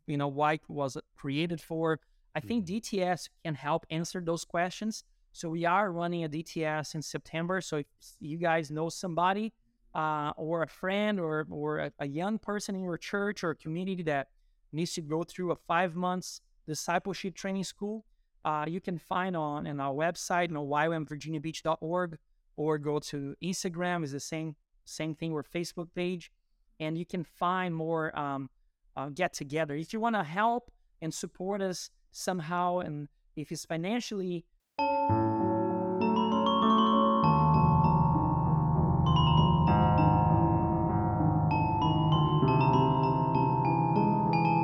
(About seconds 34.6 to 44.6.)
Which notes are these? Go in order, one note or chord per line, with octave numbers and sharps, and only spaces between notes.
C#4 A5
A2
F#3
F#3
A3 A#5
B5
C#4 C6
C#6
A3 D6
C#6
C6
C#6
C#4
D#2 A5
F1 A5
F1 A#5
D#3
D#2
F1
D#2 C6
B5
A#5
F1 B5
G#2 A#5
D#3 A#5
A1
G#2
G#2
D#3
D#3 A5
D#3 B5
D2 C6
C3
A5
A#5
C3 B5
E3 A#5
C3 A5
E3 G#5
G#3 A5
E3
G#5
A5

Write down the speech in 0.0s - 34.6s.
You know, why was it created for? I think mm-hmm. DTS can help answer those questions. So we are running a DTS in September. So if you guys know somebody uh, or a friend or or a, a, young person in your church or community that needs to go through a five months discipleship training school, uh, you can find on in our website, you know, ywamvirginiabeach.org, or go to Instagram is the same same thing or Facebook page, and you can find more um, uh, get together. If you want to help and support us somehow, and if it's financially,